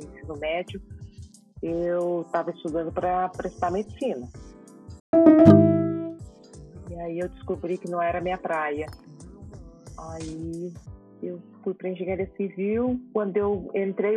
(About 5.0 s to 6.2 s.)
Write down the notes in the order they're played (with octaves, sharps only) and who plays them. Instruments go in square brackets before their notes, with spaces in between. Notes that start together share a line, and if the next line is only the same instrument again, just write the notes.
[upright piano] E4
D#4
E4
[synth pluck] G#2 D#3 G#3 D#4 G4